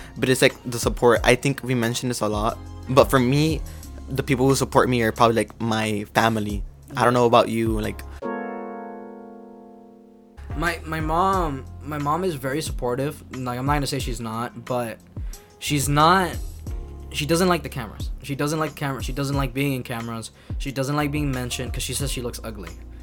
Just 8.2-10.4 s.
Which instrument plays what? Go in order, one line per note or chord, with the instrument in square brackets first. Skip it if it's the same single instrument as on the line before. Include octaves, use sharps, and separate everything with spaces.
[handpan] G#3 B3 F4 A4 A#4 C#5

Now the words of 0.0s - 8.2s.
But it's like the support. I think we mentioned this a lot. But for me, the people who support me are probably like my family. I don't know about you. Like,